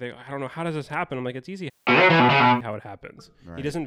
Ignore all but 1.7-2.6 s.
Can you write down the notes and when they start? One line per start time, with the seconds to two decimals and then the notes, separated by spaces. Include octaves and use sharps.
1.89 B2
1.99 F#3
2.10 E3
2.20 B2
2.30 C#3
2.40 B2